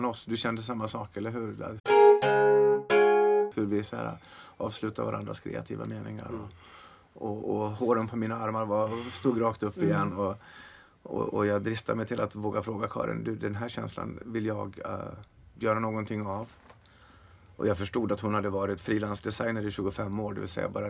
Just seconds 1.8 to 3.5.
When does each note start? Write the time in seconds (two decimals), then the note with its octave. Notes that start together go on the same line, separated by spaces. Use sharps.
1.86 A#3 G#4 A#4
2.22 C#3 G#3 C5
2.90 G#3 F4 C#5 F#5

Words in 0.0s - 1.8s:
oss, du kände samma sak, eller hur?